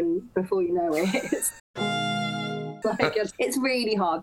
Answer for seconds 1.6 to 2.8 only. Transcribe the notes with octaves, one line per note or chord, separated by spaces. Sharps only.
B2 D#3 G#3 F5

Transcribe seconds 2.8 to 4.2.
like, it's really hard.